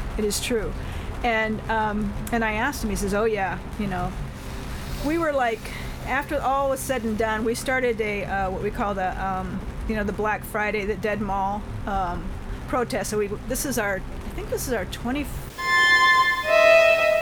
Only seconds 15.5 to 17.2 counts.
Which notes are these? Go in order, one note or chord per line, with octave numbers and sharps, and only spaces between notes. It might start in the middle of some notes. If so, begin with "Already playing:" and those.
C6 A6
D#5 E5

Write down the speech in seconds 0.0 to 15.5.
It is true. And um, and I asked him. He says, "Oh yeah, you know." We were like, after all was said and done, we started a uh, what we call the um, you know the Black Friday, the Dead Mall um, protest. So we this is our I think this is our 20,